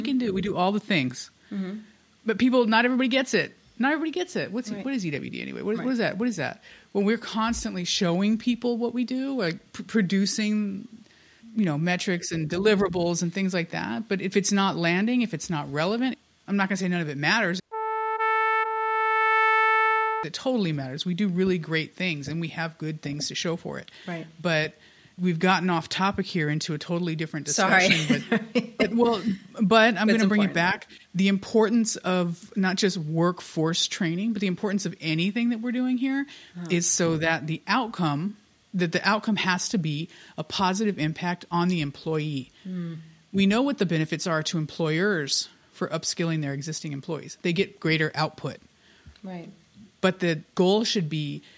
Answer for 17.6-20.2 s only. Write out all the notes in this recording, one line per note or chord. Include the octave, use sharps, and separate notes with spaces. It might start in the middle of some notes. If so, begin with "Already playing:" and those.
A4
A4
A4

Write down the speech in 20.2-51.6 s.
It totally matters. We do really great things and we have good things to show for it. Right. but we've gotten off topic here into a totally different Sorry. discussion but, but well but i'm going to bring important. it back the importance of not just workforce training but the importance of anything that we're doing here is so that the outcome that the outcome has to be a positive impact on the employee hmm. We know what the benefits are to employers for upskilling their existing employees. They get greater output. Right. But the goal should be